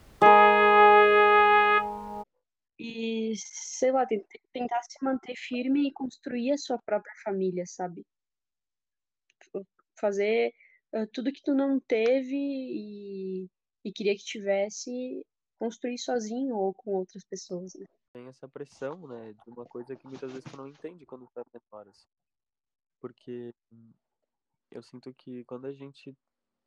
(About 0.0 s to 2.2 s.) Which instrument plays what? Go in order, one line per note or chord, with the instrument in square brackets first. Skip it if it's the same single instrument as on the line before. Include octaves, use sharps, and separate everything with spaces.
[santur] G#3 A#4 [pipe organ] G#4